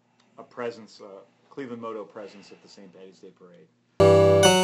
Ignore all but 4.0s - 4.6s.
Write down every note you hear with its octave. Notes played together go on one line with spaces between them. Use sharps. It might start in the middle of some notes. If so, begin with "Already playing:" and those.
Already playing: G2 E3 G3
F#3 F#5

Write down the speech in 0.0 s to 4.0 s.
a presence, uh, Cleveland Moto presence at the St. Patty's Day parade.